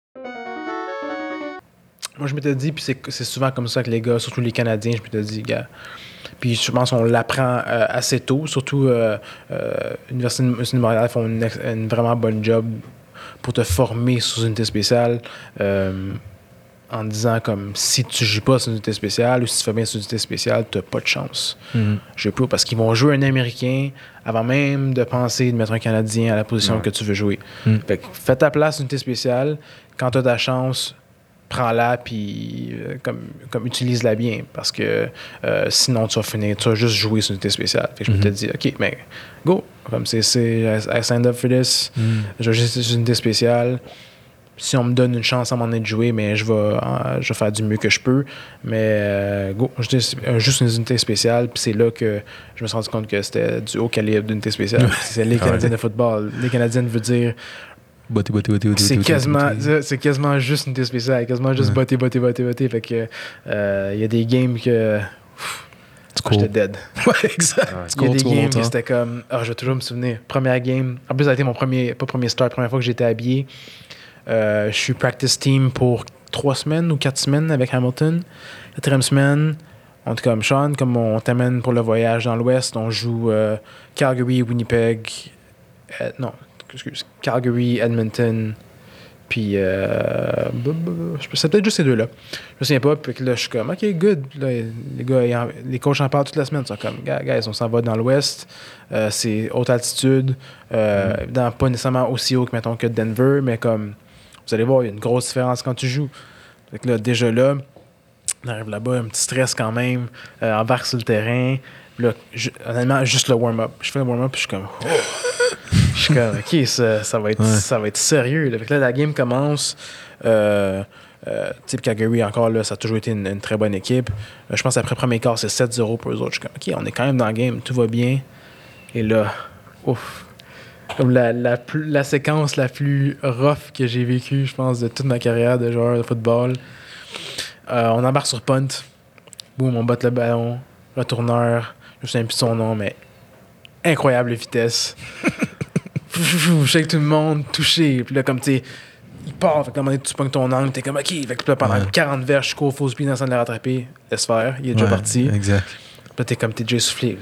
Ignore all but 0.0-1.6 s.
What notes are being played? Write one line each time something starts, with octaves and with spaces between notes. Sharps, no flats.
C4
B3 F#5
A#3
A#3 F#4
D#4
E4 A4
C#5
D4
D#4 F#5
D#4
D#4 F#4
D4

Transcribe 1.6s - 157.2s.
moi, je m'étais dit, puis c'est c'est souvent comme ça que les gars, surtout les Canadiens, je m'étais dit, gars. Puis je pense qu'on l'apprend euh, assez tôt, surtout euh, euh, l'Université de Université de Montréal font une, une vraiment bonne job pour te former sous une unité spéciale. euh, en disant comme si tu joues pas sur une unité spéciale ou si tu fais bien sur une unité spéciale, tu pas de chance. Je peux parce qu'ils vont jouer un Américain avant même de penser de mettre un Canadien à la position Ouais. que tu veux jouer. Mm. Fait que fais ta place unité spéciale. Quand tu as ta chance, prends-la puis euh, comme, comme utilise-la bien parce que euh, sinon tu vas finir, tu vas juste jouer sur une unité spéciale. Fait que je me suis dit, OK, mais go. Comme c'est, I, I signed up for this. Je vais juste sur une unité spéciale. Si on me donne une chance à m'en de jouer, mais je vais, euh, je vais faire du mieux que je peux. Mais euh, go, juste une unité spéciale. Puis c'est là que je me suis rendu compte que c'était du haut calibre d'unité spéciale. c'est les Canadiens de football. Les Canadiens veut dire Botter, botter, botter, botter, c'est quasiment, c'est quasiment juste une unité spéciale. Quasiment juste Ouais. botter, botter, botter, botter. Fait que euh, il y a des games que j'étais dead. Ouais, exact. Ouais. Il y a des games que c'était comme. Ah, je vais toujours me souvenir. Première game. En plus, ça a été mon premier. Pas premier start, première fois que j'étais habillé. Euh, je suis practice team pour trois semaines ou quatre semaines avec Hamilton. Quatrième semaine, on est comme Sean, comme on t'amène pour le voyage dans l'Ouest, on joue euh, Calgary, Winnipeg. euh, non, excuse, Calgary, Edmonton. Puis, euh, je- c'est peut-être juste ces deux-là. Je me souviens pas. Puis là, je suis comme, OK, good. Là, les gars, les coachs en parlent toute la semaine. Ils sont comme, guys, on s'en va dans l'ouest. Euh, c'est haute altitude. Euh, évidemment, pas nécessairement aussi haut que, mettons, que Denver, mais comme, vous allez voir, il y a une grosse différence quand tu joues. Fait que là, déjà là, on arrive là-bas, un petit stress quand même. Euh, embarque sur le terrain. Là, ju- honnêtement, juste le warm-up. Je fais le warm-up, puis je suis comme, oh. Je suis comme, OK, ça, ça va, être, Ouais. ça va être sérieux. là. Fait que là, la game commence. Euh, euh, puis Calgary, encore, là, ça a toujours été une, une très bonne équipe. Euh, je pense après le premier quart, c'est 7-0 pour eux autres. Je suis comme, OK, on est quand même dans le game, tout va bien. Et là, ouf, Comme la, la, plus- la séquence la plus rough que j'ai vécue, je pense, de toute ma carrière de joueur de football. Euh, on embarque sur punt. Boum, on botte le ballon. Retourneur. Je me souviens plus de son nom, mais incroyable vitesse. Je shake tout le monde, touché. Puis là, comme tu sais, il part. Fait que à un moment donné, tu pognes ton angle, t'es comme, ok. Fait que là, pendant Ouais. 40 verges, je cours full speed dans le sens de le rattraper. Laisse faire, il est déjà Ouais, parti. Exact. Puis là, t'es comme, t'es déjà soufflé.